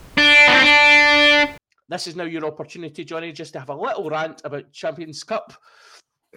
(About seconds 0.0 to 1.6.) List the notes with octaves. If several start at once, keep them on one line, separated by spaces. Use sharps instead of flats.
D4
B3
C4
D4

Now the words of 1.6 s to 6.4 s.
this is now your opportunity, Jonny, just to have a little rant about Champions Cup.